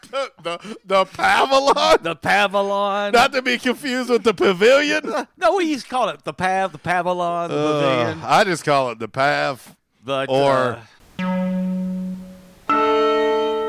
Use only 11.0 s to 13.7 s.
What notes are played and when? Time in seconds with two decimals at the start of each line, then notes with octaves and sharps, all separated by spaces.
11.19 F#3
12.69 A3 D4 D#5 E6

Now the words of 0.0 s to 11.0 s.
the the pavilion. The Pavilon. Not to be confused with the Pavilion. No, we used to call it the Pav, the Pavilon, the Uh, Pavilion. I just call it the Pav, But, or